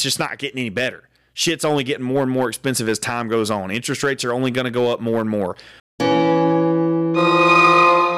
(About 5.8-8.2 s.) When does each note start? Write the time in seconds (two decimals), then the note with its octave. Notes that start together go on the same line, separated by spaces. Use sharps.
6.00 E3 C#4
7.16 F3 D#6